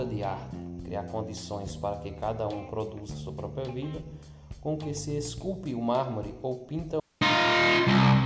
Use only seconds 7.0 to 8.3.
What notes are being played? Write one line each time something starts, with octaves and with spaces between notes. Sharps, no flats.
D#4 F4
C2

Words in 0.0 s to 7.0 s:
de arte, criar condições para que cada um produza sua própria vida, com que se esculpe o mármore ou pinta